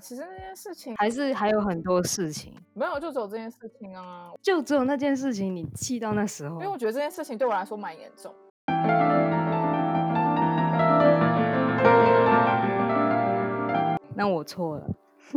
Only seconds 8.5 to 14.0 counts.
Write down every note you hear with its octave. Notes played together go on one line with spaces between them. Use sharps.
E3 G5
A3 F5
D4 E5
D5
E3
E3 A#5
A3
A5
D4
G5
E3
E3 G5
A#3
A5
D4
A#5
E3
E3 A#5
A#3
E5
D4
E3 D5
A#2
A3
C4
A#2
C5
A#2 A#4
A3
C5
C4
A5
A#2
A#2 G5
G3
A#3
E5
D4
A#2 F5
G3
A#3
D4
F5
E3 G5